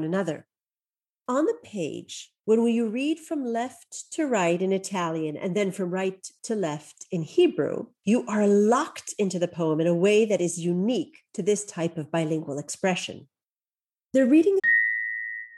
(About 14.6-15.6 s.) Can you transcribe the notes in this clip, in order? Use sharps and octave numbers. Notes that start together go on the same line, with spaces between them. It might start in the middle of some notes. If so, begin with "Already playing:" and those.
A#6 B6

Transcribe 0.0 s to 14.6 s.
another. On the page, when we read from left to right in Italian and then from right to left in Hebrew, you are locked into the poem in a way that is unique to this type of bilingual expression. The reading